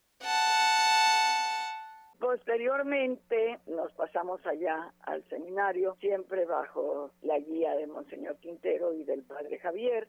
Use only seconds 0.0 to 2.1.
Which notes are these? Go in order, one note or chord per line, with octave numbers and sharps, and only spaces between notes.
F#5 A5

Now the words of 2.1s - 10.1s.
posteriormente nos pasamos allá al seminario, siempre bajo la guía de Monseñor Quintero y del padre Javier.